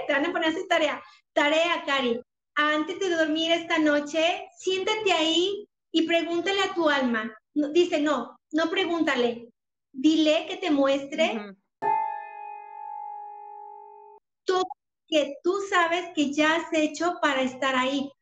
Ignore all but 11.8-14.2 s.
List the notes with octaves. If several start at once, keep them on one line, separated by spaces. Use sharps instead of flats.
G#4 G#5 A5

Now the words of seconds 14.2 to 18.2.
todo que tú sabes que ya has hecho para estar ahí.